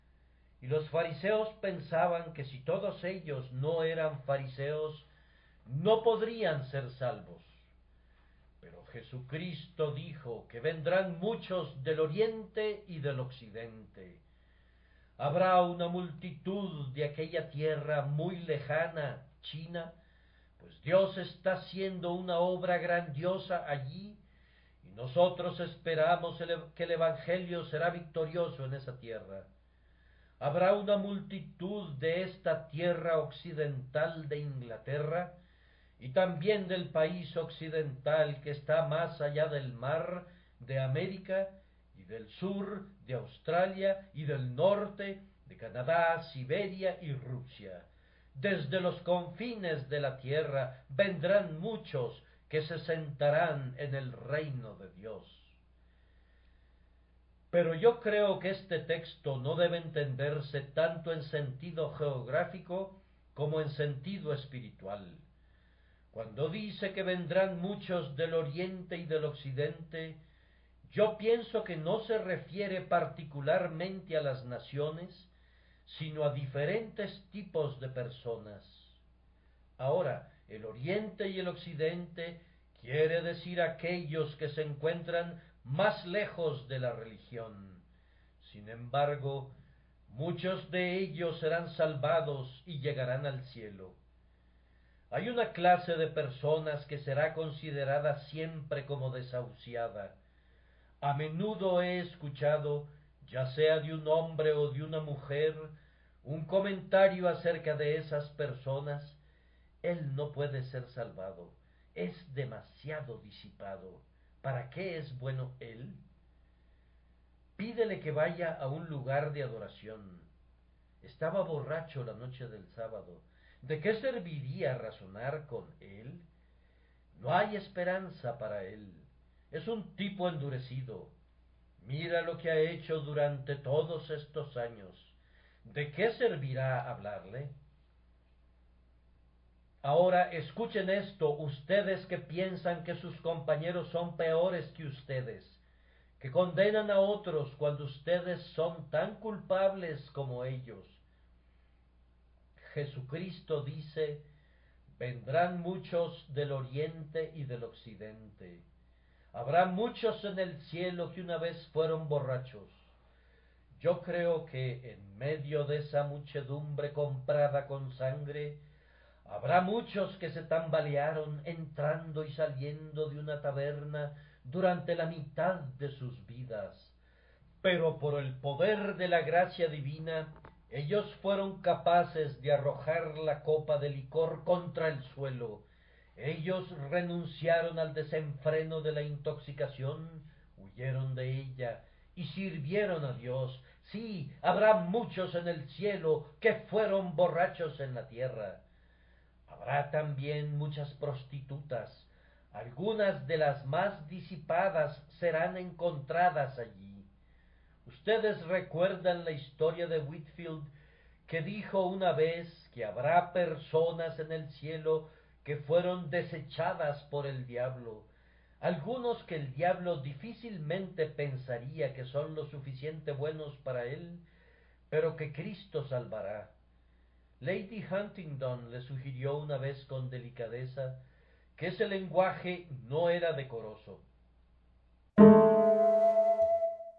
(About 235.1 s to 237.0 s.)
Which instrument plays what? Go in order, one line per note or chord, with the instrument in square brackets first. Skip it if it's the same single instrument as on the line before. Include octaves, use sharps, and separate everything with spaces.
[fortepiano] G#3 A3 [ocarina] E5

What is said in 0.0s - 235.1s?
Y los fariseos pensaban que si todos ellos no eran fariseos, no podrían ser salvos. Pero Jesucristo dijo que vendrán muchos del oriente y del occidente Habrá una multitud de aquella tierra muy lejana, China, pues Dios está haciendo una obra grandiosa allí nosotros esperamos que el Evangelio será victorioso en esa tierra. Habrá una multitud de esta tierra occidental de Inglaterra y también del país occidental que está más allá del mar de América y del sur de Australia y del norte de Canadá, Siberia y Rusia. Desde los confines de la tierra vendrán muchos que se sentarán en el reino de Dios. Pero yo creo que este texto no debe entenderse tanto en sentido geográfico como en sentido espiritual. Cuando dice que vendrán muchos del oriente y del occidente, yo pienso que no se refiere particularmente a las naciones, sino a diferentes tipos de personas. Ahora, el Oriente y el Occidente quiere decir aquellos que se encuentran más lejos de la religión. Sin embargo, muchos de ellos serán salvados y llegarán al cielo. Hay una clase de personas que será considerada siempre como desahuciada, a menudo he escuchado, ya sea de un hombre o de una mujer, un comentario acerca de esas personas. Él no puede ser salvado. Es demasiado disipado. ¿Para qué es bueno él? Pídele que vaya a un lugar de adoración. Estaba borracho la noche del sábado. ¿De qué serviría razonar con él? No hay esperanza para él. Es un tipo endurecido. Mira lo que ha hecho durante todos estos años. ¿de qué servirá hablarle? Ahora escuchen esto, ustedes que piensan que sus compañeros son peores que ustedes, que condenan a otros cuando ustedes son tan culpables como ellos. Jesucristo dice, vendrán muchos del oriente y del occidente. Habrá muchos en el cielo que una vez fueron borrachos. Yo creo que en medio de esa muchedumbre comprada con sangre, Habrá muchos que se tambalearon entrando y saliendo de una taberna durante la mitad de sus vidas, pero por el poder de la gracia divina ellos fueron capaces de arrojar la copa de licor contra el suelo. Ellos renunciaron al desenfreno de la intoxicación, huyeron de ella y sirvieron a Dios. Sí, habrá muchos en el cielo que fueron borrachos en la tierra Habrá también muchas prostitutas, algunas de las más disipadas serán encontradas allí. Ustedes recuerdan la historia de Whitfield que dijo una vez que habrá personas en el cielo que fueron desechadas por el diablo, algunos que el diablo difícilmente pensaría que son lo suficiente buenos para él, pero que Cristo salvará. Lady Huntingdon le sugirió una vez con delicadeza que ese lenguaje no era decoroso.